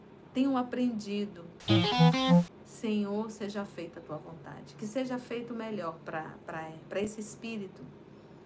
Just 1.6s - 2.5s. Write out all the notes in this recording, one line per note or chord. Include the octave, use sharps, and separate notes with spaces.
A2 G#3
F3
G#3
B3
E3
C4
F3